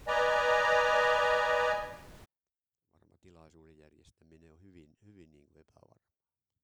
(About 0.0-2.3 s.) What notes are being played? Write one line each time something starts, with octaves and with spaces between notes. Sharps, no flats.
B4 D5 D#5 G#5 A#5